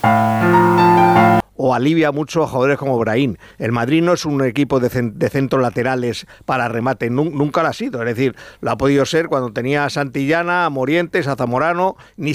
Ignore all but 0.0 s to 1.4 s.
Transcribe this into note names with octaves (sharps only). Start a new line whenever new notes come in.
A2 F5
F3
A#5
F3 A5
G5
A2 F5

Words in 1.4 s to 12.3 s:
o alivia mucho a jugadores como Brahim. El Madrid no es un equipo de, de centros laterales para remate, nun- nunca lo ha sido. Es decir, lo ha podido ser cuando tenía a Santillana, a Morientes, a Zamorano, ni